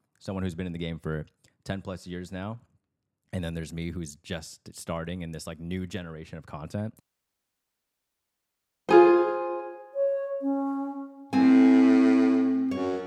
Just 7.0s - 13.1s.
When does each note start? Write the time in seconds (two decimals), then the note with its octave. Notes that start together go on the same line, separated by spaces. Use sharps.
8.89 F4 G#4 C5
9.95 C#5
10.41 C#4
11.33 A2 C4 G#5
12.71 F#2 C#5